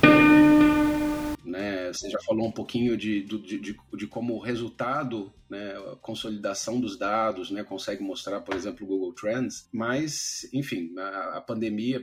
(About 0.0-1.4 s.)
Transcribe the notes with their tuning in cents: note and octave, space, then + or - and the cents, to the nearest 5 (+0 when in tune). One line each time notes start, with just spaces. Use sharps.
D4 +45
D4 +20